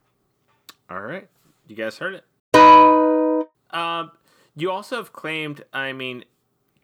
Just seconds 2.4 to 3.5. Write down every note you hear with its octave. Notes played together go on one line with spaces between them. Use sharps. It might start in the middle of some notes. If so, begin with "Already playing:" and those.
D#4 B4